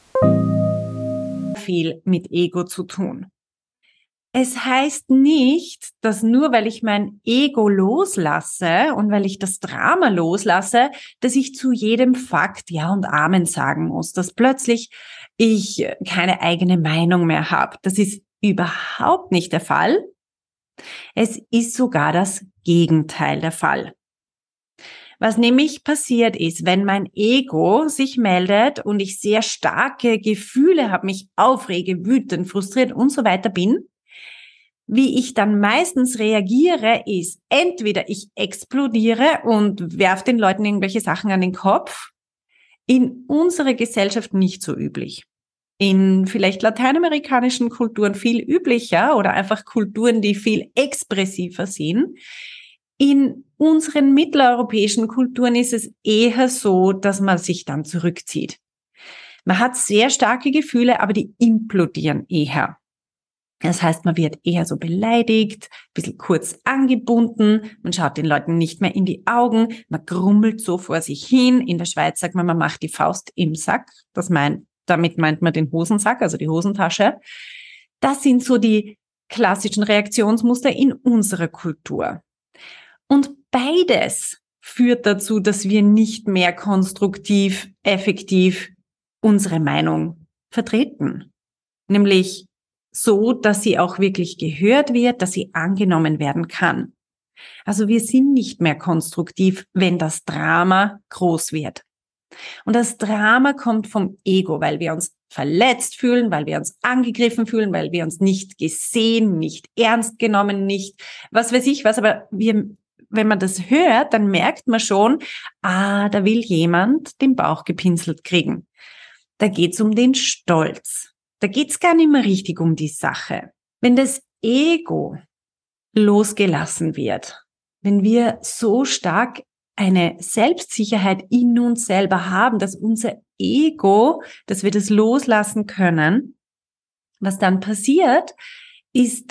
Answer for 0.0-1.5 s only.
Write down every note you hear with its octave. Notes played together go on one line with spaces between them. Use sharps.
C5
A2 E3 G3 C4 D#5